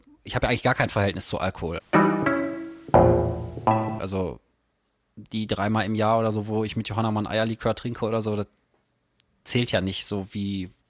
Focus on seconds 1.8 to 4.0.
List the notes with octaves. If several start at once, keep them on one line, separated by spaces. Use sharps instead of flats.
E3 G3 D#4 F#4 D5
C#4 E4
A#1 E2 A2
A2 E5